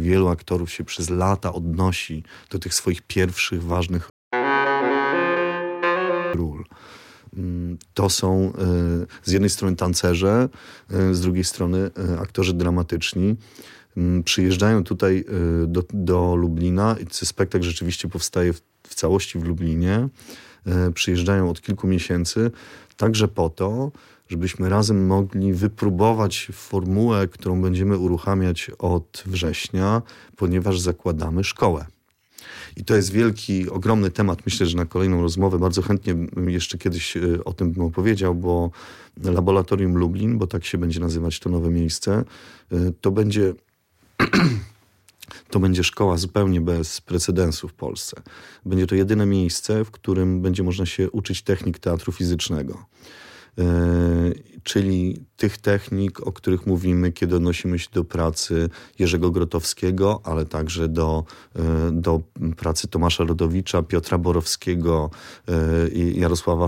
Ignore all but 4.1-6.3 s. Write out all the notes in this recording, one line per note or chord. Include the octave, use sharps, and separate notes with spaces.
B2
C#3
C#3
B2
C#3
F3
F3
F3
F#3
F3